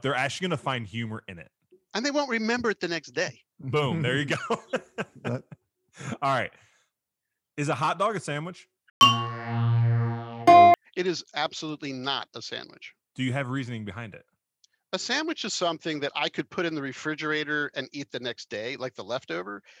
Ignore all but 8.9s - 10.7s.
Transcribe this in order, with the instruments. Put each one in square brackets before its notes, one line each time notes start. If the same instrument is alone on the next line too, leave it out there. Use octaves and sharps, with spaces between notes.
[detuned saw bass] A#2 [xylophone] C#6 F7
[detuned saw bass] G#2 [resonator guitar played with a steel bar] F4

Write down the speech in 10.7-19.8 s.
It is absolutely not a sandwich. Do you have reasoning behind it? A sandwich is something that I could put in the refrigerator and eat the next day, like the leftover.